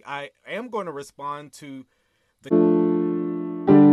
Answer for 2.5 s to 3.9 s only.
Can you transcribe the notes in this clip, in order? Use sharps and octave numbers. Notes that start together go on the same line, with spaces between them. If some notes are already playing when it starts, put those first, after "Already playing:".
Already playing: F3 A3 D4
D3 G3 D4 G4